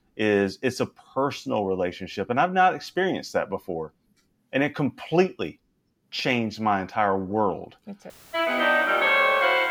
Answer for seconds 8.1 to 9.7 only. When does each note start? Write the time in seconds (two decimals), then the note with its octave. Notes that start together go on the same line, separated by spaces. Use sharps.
8.34 E4
8.47 C3 G#3 B3
8.60 F#3 D4 D#4
8.87 A#2 F#3 G3
9.02 A3 G4 C5 C#5
9.41 E4 F#4 C5 F5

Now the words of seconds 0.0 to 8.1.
is it's a personal relationship. And I've not experienced that before. And it completely changed my entire world